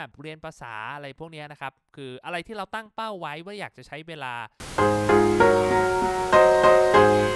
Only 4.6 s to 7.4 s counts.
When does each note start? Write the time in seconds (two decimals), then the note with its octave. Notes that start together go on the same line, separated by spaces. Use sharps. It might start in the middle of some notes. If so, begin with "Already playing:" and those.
4.78 G#2 G#4 C5
5.09 G#2 F4 G#4
5.40 F#3 A#4 C#5
5.71 F#3
6.02 F#3
6.33 F#3 C5 D#5
6.63 F#3 C5 D#5
6.94 G#2 G#4 C5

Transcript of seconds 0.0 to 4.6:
เรียนภาษาอะไรพวกนี้นะครับ คืออะไรที่เราตั้งเป้าไว้ว่าอยากจะใช้เวลา